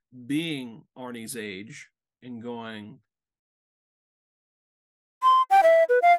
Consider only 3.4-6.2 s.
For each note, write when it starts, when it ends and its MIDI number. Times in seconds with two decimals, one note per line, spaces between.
5.23 5.42 84
5.50 5.61 79
5.63 5.84 76
5.89 5.99 71
6.02 6.13 77